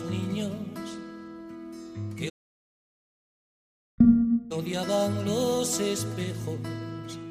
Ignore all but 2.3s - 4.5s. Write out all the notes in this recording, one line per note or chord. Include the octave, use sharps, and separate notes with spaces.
A#3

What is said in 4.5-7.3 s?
odiaban los espejos,